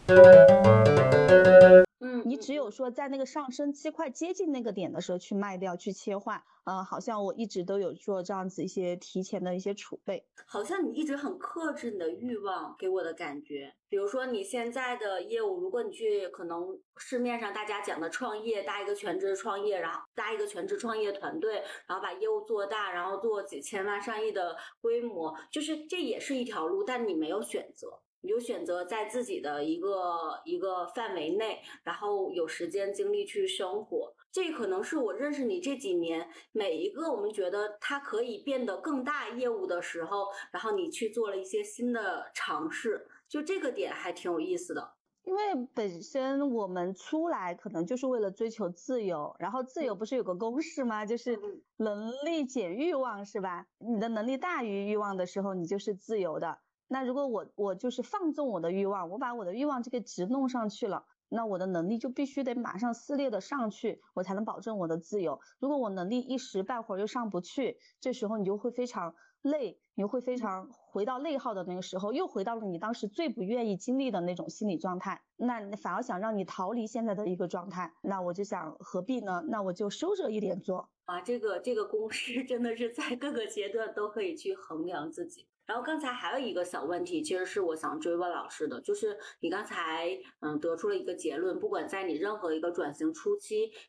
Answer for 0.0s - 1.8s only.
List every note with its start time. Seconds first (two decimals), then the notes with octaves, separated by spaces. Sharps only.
0.09 F#3
0.16 G3
0.24 F#3
0.33 E3
0.48 G3
0.64 A2
0.86 D3
0.97 C3
1.12 D3
1.28 F#3
1.45 F#3
1.61 F#3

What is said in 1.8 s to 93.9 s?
嗯，你只有说在那个上升期快接近那个点的时候去卖掉，去切换。嗯，好像我一直都有做这样子一些提前的一些储备。好像你一直很克制你的欲望，给我的感觉。比如说你现在的业务，如果你去可能市面上大家讲的创业，搭一个全职创业，然后搭一个全职创业团队，然后把业务做大，然后做几千万、上亿的规模，就是这也是一条路，但你没有选择。你就选择在自己的一个一个范围内，然后有时间精力去生活。这可能是我认识你这几年每一个我们觉得它可以变得更大业务的时候，然后你去做了一些新的尝试。就这个点还挺有意思的。因为本身我们出来可能就是为了追求自由，然后自由不是有个公式吗？就是能力减欲望，是吧？你的能力大于欲望的时候，你就是自由的。那如果我我就是放纵我的欲望，我把我的欲望这个值弄上去了，那我的能力就必须得马上撕裂的上去，我才能保证我的自由。如果我能力一时半会儿又上不去，这时候你就会非常累，你会非常回到内耗的那个时候，又回到了你当时最不愿意经历的那种心理状态。那反而想让你逃离现在的一个状态，那我就想何必呢？那我就收着一点做啊。这个这个公式真的是在各个阶段都可以去衡量自己。然后刚才还有一个小问题，其实是我想追问老师的，就是你刚才嗯得出了一个结论，不管在你任何一个转型初期，